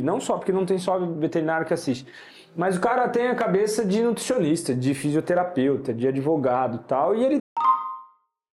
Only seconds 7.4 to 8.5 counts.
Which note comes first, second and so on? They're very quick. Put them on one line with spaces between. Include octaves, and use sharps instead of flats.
A#5 D#6 C6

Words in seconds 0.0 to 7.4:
Não só, porque não tem só veterinário que assiste, mas o cara tem a cabeça de nutricionista, de fisioterapeuta, de advogado tal, e ele